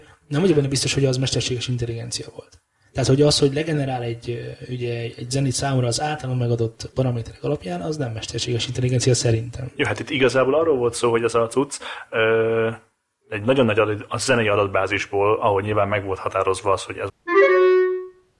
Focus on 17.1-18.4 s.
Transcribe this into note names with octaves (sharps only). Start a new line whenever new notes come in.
F4
G4
C#5
F#4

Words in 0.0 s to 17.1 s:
nem vagyok benne biztos, hogy az mesterséges intelligencia volt. Tehát, hogy az, hogy legenerál egy, ugye, egy zenit számomra az általán megadott paraméterek alapján, az nem mesterséges intelligencia szerintem. Jó, hát itt igazából arról volt szó, hogy ez a cucc ö, egy nagyon nagy adat, a zenei adatbázisból, ahol nyilván meg volt határozva az, hogy ez